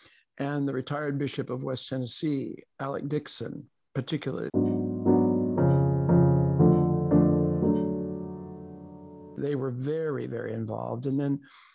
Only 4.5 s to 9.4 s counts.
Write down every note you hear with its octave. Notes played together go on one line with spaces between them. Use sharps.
G#2 F#3 B3 D4 F#4
G#2 F#3 B3 D4 F#4
F2 C#3 F3
F2 C#3 F3
F2 D3 F3 A3 D4
F2 D3 F3 A3 D4
F#3 A3 D4